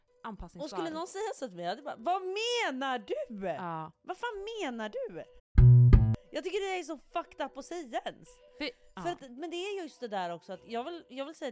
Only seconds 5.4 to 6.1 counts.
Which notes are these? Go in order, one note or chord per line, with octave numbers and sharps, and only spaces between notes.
B2
A2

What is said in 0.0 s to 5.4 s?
anpassningsbar. Och skulle någon säga så till mig, jag hade bara Vad menar du? Ja. Vad fan menar du?